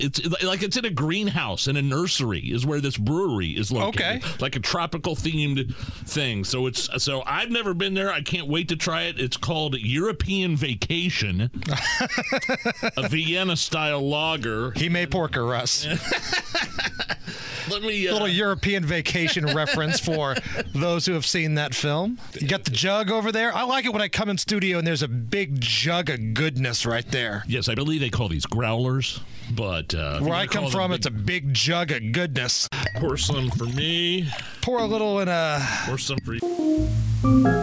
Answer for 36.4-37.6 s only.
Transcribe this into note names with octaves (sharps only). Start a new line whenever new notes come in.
F4
D#4
A#1 A2
G1 A#2 C4 D6
F3 G3 G#4 F5 E6 G#6